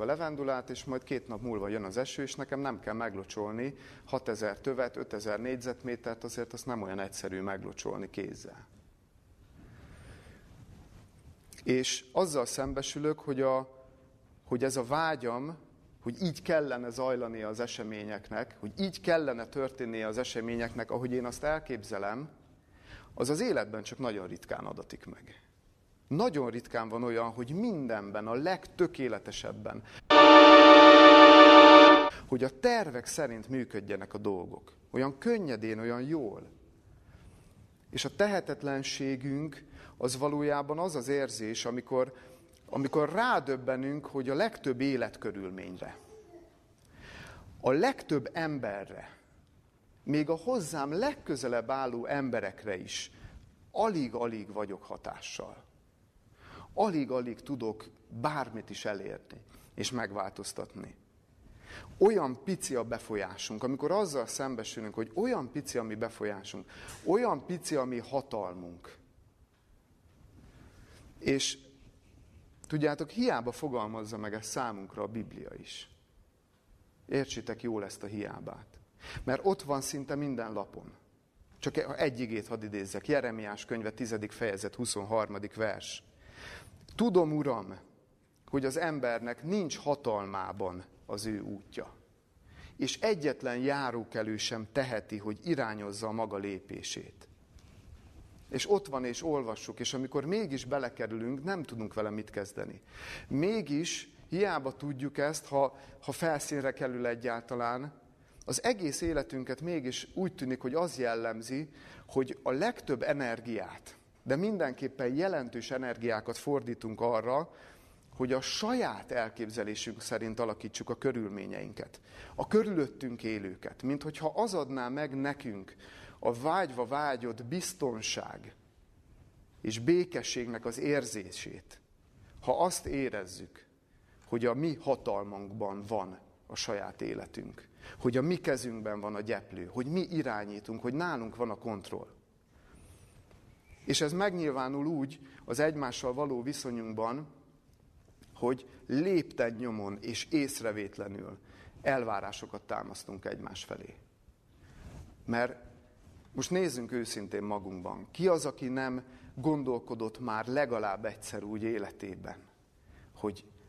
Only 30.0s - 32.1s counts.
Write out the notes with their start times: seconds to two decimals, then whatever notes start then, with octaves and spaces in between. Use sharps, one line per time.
30.10 D4 D#4 F#4 A4 A#4 D5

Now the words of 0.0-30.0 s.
a levendulát, és majd két nap múlva jön az eső, és nekem nem kell meglocsolni 6000 tövet, 5000 négyzetmétert, azért azt nem olyan egyszerű meglocsolni kézzel. És azzal szembesülök, hogy, a, hogy ez a vágyam, hogy így kellene zajlani az eseményeknek, hogy így kellene történnie az eseményeknek, ahogy én azt elképzelem, az az életben csak nagyon ritkán adatik meg. Nagyon ritkán van olyan, hogy mindenben, a legtökéletesebben,